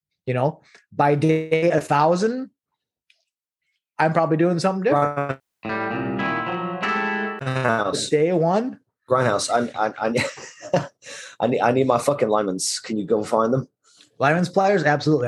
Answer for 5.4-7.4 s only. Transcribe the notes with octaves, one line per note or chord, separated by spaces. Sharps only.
A2 G3
C2 A#2
A#2 D#3 E4
F3 F#3
G#3 A3 E4 F#4 G4 A4